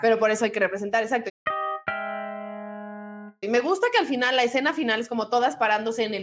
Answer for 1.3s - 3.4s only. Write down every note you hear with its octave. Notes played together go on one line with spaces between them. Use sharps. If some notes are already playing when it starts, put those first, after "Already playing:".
G4 D#5
G#3 E5 G5 F6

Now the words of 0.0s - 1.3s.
Pero por eso hay que representar, exacto.